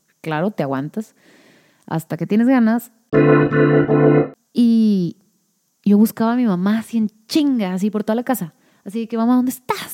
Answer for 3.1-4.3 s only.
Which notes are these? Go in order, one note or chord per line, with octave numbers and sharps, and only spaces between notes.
D3 A3 C4 F4 B4
D3 A3 C4 F4 B4
D3 A3 C4 F4 B4